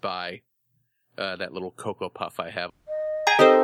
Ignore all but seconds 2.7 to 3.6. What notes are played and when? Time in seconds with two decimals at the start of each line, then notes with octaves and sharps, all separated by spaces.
2.88 D#5
3.27 G#5 A#5
3.39 C4 D#4 G4 A4 A#4 C5 D#5